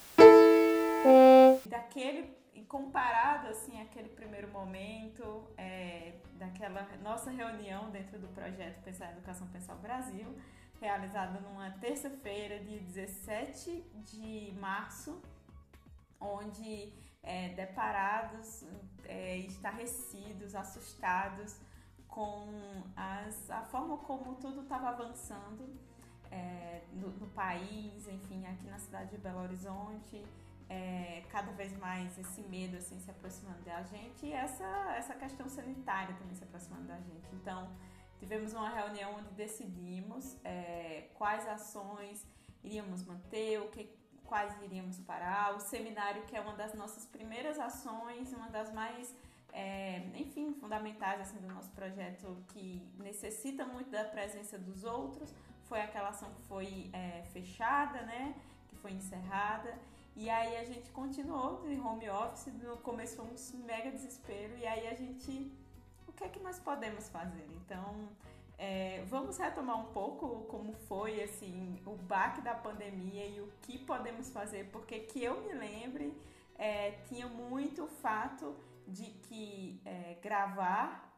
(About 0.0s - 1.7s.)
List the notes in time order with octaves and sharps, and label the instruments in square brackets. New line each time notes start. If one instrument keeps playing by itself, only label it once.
[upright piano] E4 A4
[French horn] C4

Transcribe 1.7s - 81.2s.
daquele e comparado assim aquele primeiro momento é, daquela nossa reunião dentro do projeto Pensar Educação Pensar Brasil realizada numa terça-feira de 17 de março onde é, deparados é, estarrecidos assustados com as, a forma como tudo estava avançando é, no, no, país, enfim, aqui na cidade de Belo Horizonte, é, cada vez mais esse medo assim se aproximando da gente e essa, essa questão sanitária também se aproximando da gente. Então, tivemos uma reunião onde decidimos é, quais ações iríamos manter, o que, quais iríamos parar, o seminário que é uma das nossas primeiras ações, uma das mais é, enfim, fundamentais assim, do nosso projeto que necessita muito da presença dos outros. Foi aquela ação que foi é, fechada, né? Que foi encerrada. E aí a gente continuou de home office, no começo foi um mega desespero, e aí a gente. O que é que nós podemos fazer? Então, é, vamos retomar um pouco como foi assim o baque da pandemia e o que podemos fazer, porque que eu me lembre, é, tinha muito o fato de que é, gravar,